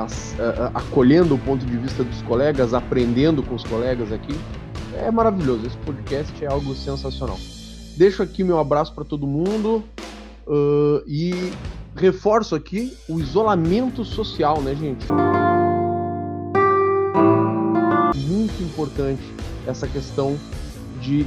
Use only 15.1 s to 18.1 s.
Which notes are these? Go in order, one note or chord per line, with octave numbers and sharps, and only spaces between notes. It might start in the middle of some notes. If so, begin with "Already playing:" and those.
Already playing: G2 D3 F3 A#3 D4
F4
F4
G4
A2 E3 G3
F4
D4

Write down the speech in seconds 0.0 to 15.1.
acolhendo o ponto de vista dos colegas, aprendendo com os colegas aqui. É maravilhoso, esse podcast é algo sensacional. Deixo aqui meu abraço para todo mundo uh, e reforço aqui o isolamento social, né, gente?